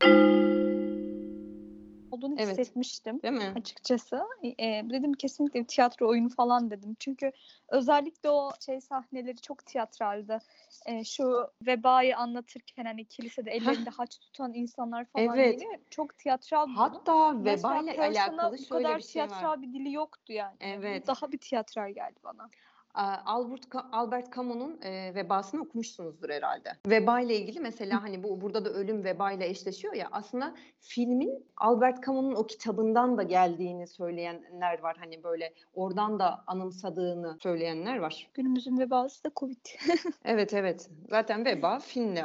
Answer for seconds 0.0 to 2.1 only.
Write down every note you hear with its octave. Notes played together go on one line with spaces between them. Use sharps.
G#3 D#4 F4 C5